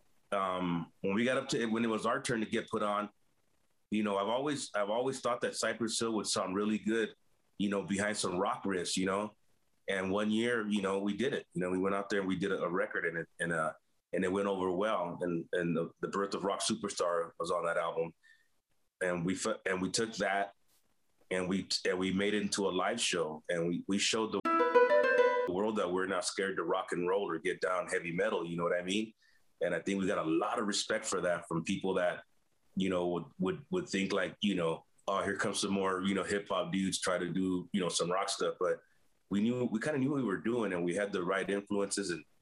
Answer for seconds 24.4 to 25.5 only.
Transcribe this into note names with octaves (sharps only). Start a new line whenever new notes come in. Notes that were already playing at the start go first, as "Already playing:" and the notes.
E4
B4
B4
D5
C5
B4